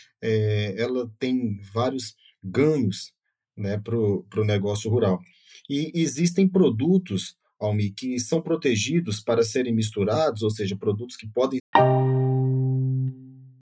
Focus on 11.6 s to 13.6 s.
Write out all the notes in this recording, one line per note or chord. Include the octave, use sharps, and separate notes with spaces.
C3 G4 D#5 G5 A#5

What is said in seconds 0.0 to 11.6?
é, ela tem vários ganhos né, para o negócio rural. E existem produtos, Almi, que são protegidos para serem misturados, ou seja, produtos que podem